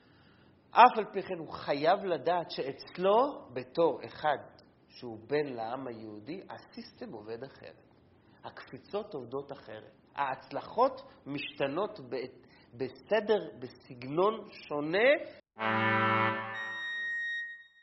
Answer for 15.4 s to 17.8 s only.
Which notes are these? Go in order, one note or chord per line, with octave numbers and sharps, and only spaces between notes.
A2 G3 A3
A#6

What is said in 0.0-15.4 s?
אף על פי כן הוא חייב לדעת שאצלו, בתור אחד שהוא בן לעם היהודי, הסיסטם עובד אחרת. הקפיצות עובדות אחרת. ההצלחות משתנות בסדר, בסגנון שונה